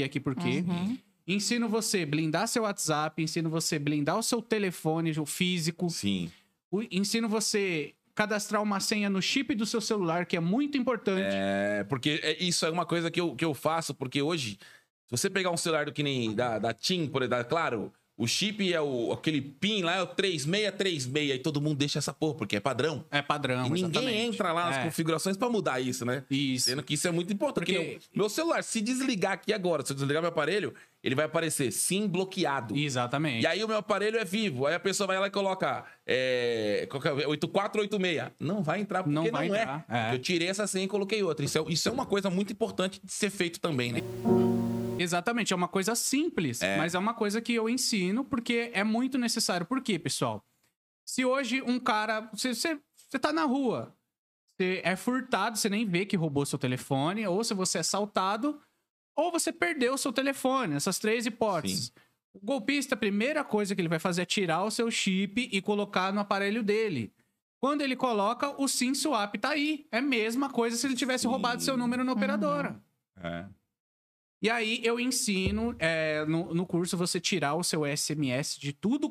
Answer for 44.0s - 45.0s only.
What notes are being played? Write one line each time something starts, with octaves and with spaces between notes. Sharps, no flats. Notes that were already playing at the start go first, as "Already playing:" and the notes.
Already playing: A#2 F#3
A#2 F#3 A#3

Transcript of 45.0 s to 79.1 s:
Exatamente, é uma coisa simples, É. mas é uma coisa que eu ensino porque é muito necessário. Por quê, pessoal? Se hoje um cara. Você, você, você tá na rua, você é furtado, você nem vê que roubou seu telefone, ou se você é assaltado, ou você perdeu o seu telefone. Essas três hipóteses. Sim. O golpista, a primeira coisa que ele vai fazer é tirar o seu chip e colocar no aparelho dele. Quando ele coloca, o SIM swap tá aí. É a mesma coisa se ele tivesse Sim. roubado seu número na operadora. É. E aí eu ensino é, no, no curso você tirar o seu SMS de tudo